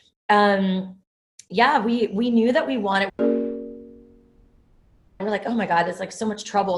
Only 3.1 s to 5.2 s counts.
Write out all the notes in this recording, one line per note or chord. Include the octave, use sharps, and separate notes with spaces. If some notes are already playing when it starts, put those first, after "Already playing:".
A#3 C#4 F#4 G#4 A#4 D5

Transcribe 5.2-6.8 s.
We're like, oh my god, it's like so much trouble.